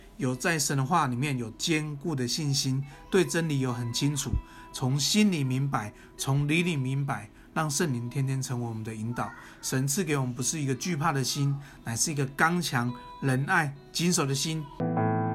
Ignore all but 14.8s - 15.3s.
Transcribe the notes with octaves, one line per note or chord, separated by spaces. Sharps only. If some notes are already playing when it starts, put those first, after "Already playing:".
Already playing: A2 E3 B3
A2